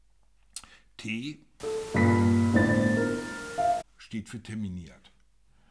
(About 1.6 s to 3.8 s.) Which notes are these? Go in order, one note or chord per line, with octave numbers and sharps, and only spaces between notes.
A4
G2 A#2 A#3 B6
G1 A2 D4 C5 A6
A#4
E5 F5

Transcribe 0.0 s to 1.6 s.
T